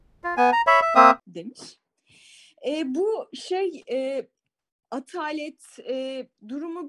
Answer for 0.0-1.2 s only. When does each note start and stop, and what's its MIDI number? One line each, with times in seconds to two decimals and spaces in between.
0.24 0.34 65
0.37 0.50 59
0.37 0.50 80
0.53 0.62 82
0.67 0.80 73
0.67 0.80 76
0.67 0.80 83
0.82 0.94 76
0.95 1.11 58
0.95 1.11 60
0.95 1.11 76
0.95 1.11 87